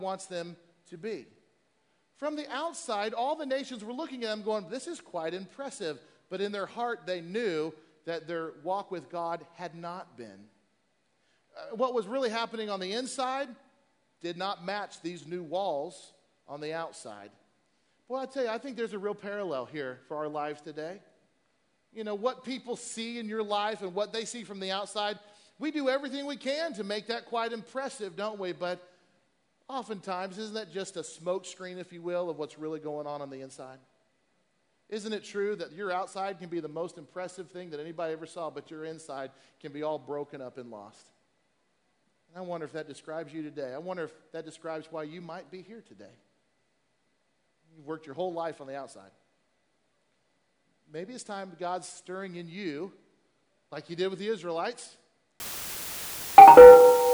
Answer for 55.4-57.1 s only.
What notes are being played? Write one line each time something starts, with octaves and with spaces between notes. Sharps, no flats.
G5
A#5
B4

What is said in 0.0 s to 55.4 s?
wants them to be. From the outside, all the nations were looking at them going, This is quite impressive. But in their heart, they knew that their walk with God had not been. Uh, what was really happening on the inside did not match these new walls on the outside. Well, I tell you, I think there's a real parallel here for our lives today. You know, what people see in your life and what they see from the outside we do everything we can to make that quite impressive, don't we? But oftentimes, isn't that just a smokescreen, if you will, of what's really going on on the inside? Isn't it true that your outside can be the most impressive thing that anybody ever saw, but your inside can be all broken up and lost? And I wonder if that describes you today. I wonder if that describes why you might be here today. You've worked your whole life on the outside. Maybe it's time God's stirring in you, like He did with the Israelites,